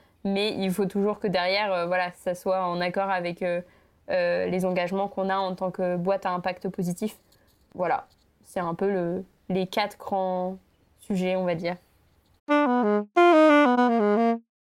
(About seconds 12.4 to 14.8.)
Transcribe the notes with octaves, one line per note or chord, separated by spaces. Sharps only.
D4
B3
G#3
F4
D#4
D4
B3
B3
A#3
G#3
A#3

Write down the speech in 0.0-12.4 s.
Mais il faut toujours que derrière, voilà, ça soit en accord avec les engagements qu'on a en tant que boîte à impact positif. Voilà, c'est un peu le, les quatre grands sujets, on va dire.